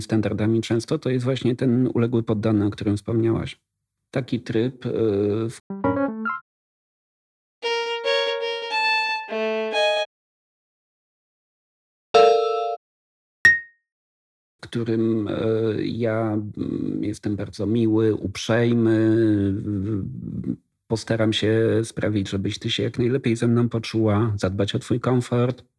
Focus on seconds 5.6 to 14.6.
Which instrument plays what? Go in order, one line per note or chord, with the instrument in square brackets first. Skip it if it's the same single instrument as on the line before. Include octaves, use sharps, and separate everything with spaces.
[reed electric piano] G3
F#2 A2 C#4 D4 A#4 B5
C#4 C5 G#5
A3
C6 E6 F6
[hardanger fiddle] A#4
A#4 C#5
A#4
A5
A3
D#5 G#5
[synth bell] A4 A#4 D5 F5 E6
[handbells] A#6